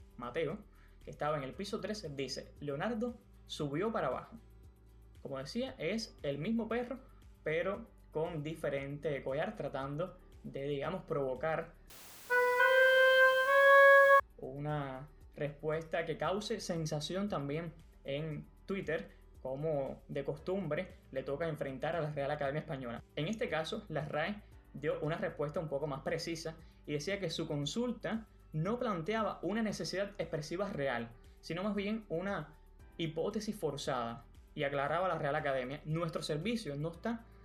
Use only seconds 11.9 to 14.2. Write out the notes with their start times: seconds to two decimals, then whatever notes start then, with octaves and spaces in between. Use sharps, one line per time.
12.30 B4
12.59 C5
13.47 C#5
14.04 C#5